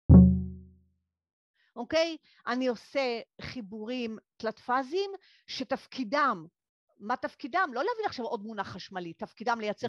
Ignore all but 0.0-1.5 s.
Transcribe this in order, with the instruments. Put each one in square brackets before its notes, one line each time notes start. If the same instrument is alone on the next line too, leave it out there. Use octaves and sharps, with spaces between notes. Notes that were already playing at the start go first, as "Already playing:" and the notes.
[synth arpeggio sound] E2 C3 F#3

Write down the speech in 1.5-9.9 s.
אוקיי? אני עושה חיבורים תלת-פאזיים שתפקידם מה תפקידם? לא להביא עכשיו עוד מונח חשמלי, תפקידם לייצר.